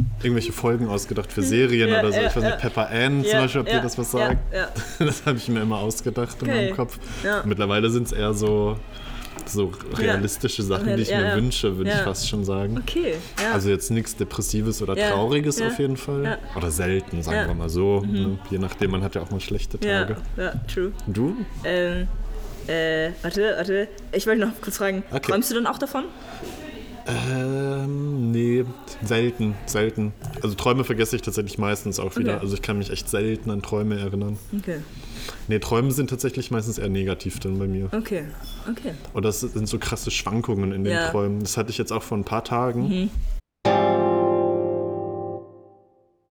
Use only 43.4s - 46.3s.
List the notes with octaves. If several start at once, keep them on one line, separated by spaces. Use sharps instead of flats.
F2 G#2 E3 F3 G3 C4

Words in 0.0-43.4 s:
irgendwelche Folgen ausgedacht für Serien Ja, oder so. ja, ich weiß ja. nicht, Pepper Ann zum Ja, Beispiel, ob ja, dir das was ja, sagt. ja. Das habe ich mir immer ausgedacht in Okay, meinem Kopf. ja. Mittlerweile sind es eher so, so realistische Sachen, die ich Ja, mir ja. wünsche, würde Ja. ich fast schon sagen. Okay, ja. Also jetzt nichts Depressives oder Ja, Trauriges ja, auf jeden Fall. ja. Oder selten, sagen Ja. Mhm. wir mal so. Ne? Je nachdem, man hat ja auch mal schlechte ja, Tage. ja, true. Du? Ähm, äh, warte, warte. Ich wollte noch kurz fragen, Okay. träumst du dann auch davon? Ähm, nee, selten, selten. Also Träume vergesse ich tatsächlich meistens auch wieder. Okay. Also ich kann mich echt selten an Träume erinnern. Okay, Nee, Träume sind tatsächlich meistens eher negativ dann bei mir. okay, okay. Oder es sind so krasse Schwankungen in den Ja. Mhm. Träumen. Das hatte ich jetzt auch vor ein paar Tagen.